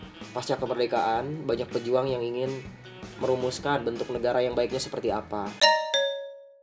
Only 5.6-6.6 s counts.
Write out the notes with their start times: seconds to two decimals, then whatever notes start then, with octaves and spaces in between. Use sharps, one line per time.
5.62 D5 D#5 A#5 A#6
5.94 C#5